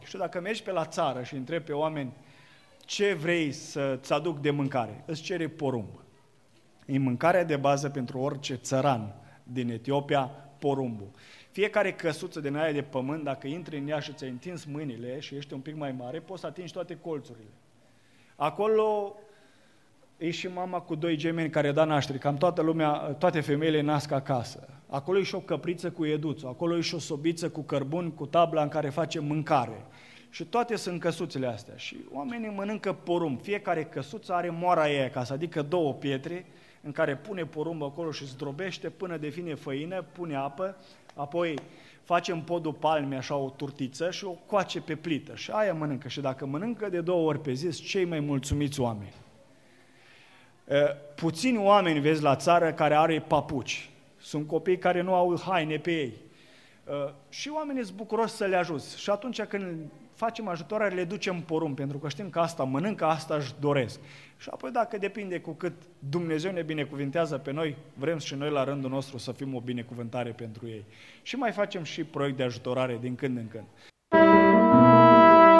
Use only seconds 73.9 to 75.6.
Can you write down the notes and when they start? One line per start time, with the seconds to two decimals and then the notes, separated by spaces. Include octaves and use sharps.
74.13 G3 E4
74.33 G3
74.52 A#3 E4
74.72 B2
74.92 A#3
75.12 G3
75.30 G3